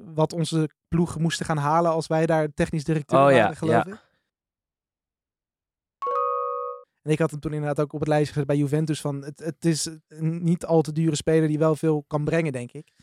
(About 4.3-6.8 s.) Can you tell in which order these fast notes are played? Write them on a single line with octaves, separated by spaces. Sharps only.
C#6 B4 C#5 D#6